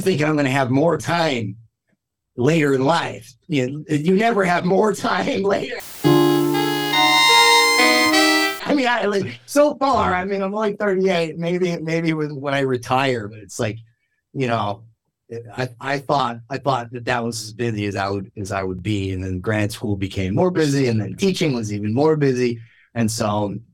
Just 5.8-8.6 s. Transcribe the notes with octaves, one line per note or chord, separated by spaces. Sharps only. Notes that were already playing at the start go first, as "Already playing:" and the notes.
D3 F4 G#4 A4
G#4
D#4 F#5 A#5 C6
A#4 G#5
B3 D#4
G4 E5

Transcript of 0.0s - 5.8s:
thinking I'm going to have more time later in life. You you never have more time later.